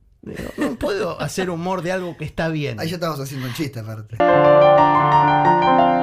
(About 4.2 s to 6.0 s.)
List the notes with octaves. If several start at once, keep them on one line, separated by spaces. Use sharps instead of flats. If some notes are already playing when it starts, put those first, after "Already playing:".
Already playing: F3 D4 F5
D3 C5
D5
D4
G5
D4 A#5
C6
D3
A#5
D4 G5
F3 A#5
G5
C4
F5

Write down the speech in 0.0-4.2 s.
Digo, No puedo hacer humor de algo que está bien. Ahí ya estamos haciendo un chiste aparte.